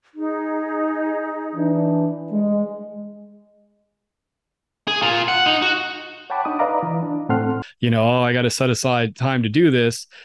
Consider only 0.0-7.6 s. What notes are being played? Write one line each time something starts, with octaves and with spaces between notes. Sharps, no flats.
D#4 G#4
E3 D4
G#3
G#4
F4 A#4
F#5
D#4
F#4
C#5 F#5 G5 A5 B5 D6
D4 D#4 D#6
B4 D5 D#5 F5 A#5 D6
E3
D4
A2 C4 A4 F#5 C6 F6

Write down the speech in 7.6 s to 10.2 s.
you know oh i got to set aside time to do this